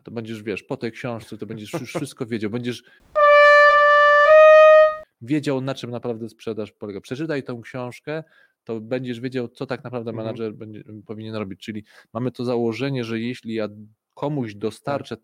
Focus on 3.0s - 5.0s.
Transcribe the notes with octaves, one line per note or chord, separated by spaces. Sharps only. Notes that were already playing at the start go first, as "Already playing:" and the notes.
D5
D5
D#5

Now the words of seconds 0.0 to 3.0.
To będziesz, wiesz, po tej książce to będziesz już wszystko wiedział, będziesz